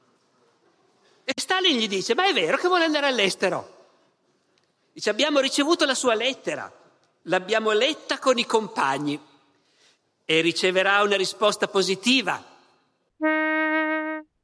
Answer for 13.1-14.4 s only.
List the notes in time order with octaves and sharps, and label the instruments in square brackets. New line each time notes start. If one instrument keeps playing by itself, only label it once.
[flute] D#4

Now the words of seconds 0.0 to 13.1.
E Stalin gli dice, ma è vero che vuole andare all'estero? Dice, abbiamo ricevuto la sua lettera, l'abbiamo letta con i compagni e riceverà una risposta positiva.